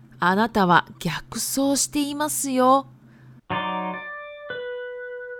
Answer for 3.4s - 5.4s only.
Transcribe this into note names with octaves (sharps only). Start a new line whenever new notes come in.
F#3 D#4 D5 C6 D6
D5
B4